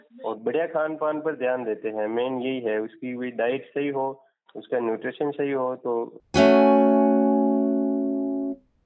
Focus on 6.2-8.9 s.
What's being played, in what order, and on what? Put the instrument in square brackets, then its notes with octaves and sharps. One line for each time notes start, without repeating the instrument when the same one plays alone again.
[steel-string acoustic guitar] A3 C#4 F#4 G#5